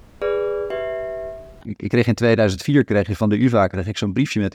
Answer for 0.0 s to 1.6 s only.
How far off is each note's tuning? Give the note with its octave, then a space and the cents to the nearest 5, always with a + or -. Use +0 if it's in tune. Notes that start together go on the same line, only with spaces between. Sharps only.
G#4 -20 B4 +0 D5 +0
G4 -20 B4 +0 E5 -10